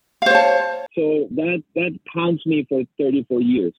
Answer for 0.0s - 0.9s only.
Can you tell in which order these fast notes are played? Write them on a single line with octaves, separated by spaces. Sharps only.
F5 C5 C#5 A5